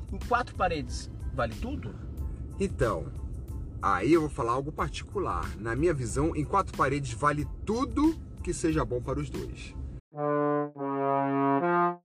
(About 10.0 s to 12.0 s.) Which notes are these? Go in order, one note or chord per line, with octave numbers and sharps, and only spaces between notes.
D3
C#3
F3